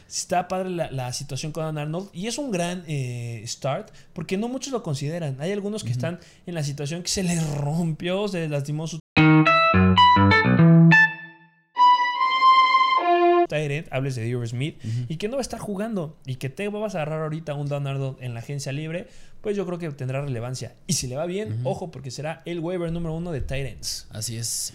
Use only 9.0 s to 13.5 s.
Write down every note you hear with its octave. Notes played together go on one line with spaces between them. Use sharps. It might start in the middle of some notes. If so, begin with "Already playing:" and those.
D#3
E5
F#2
B5
G2
A4
B1
E3
A5
B5
C6
F4